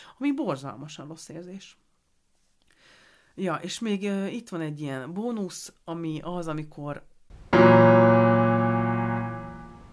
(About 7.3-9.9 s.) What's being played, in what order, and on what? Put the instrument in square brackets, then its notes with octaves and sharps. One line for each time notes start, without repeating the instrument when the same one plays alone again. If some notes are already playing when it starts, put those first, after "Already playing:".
[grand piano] A#2 E3 F#3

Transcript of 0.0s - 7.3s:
ami borzalmasan rossz érzés. Ja, és még uh, itt van egy ilyen bónusz, ami az, amikor